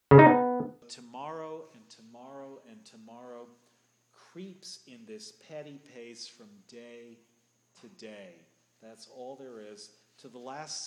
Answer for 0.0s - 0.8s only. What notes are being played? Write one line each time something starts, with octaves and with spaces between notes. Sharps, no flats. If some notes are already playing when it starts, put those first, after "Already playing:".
C#3
D#4
B3